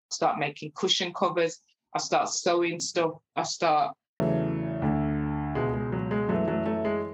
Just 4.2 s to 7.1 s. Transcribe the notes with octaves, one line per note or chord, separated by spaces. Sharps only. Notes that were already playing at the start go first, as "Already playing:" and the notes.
Already playing: E2 C#3 E3 F#3 A3
D2 D3
C#2 B2 G#3
G#3
F#3
G#3
F#2 E3 F#3 A3
F#3 A3
F#3 A3
G#3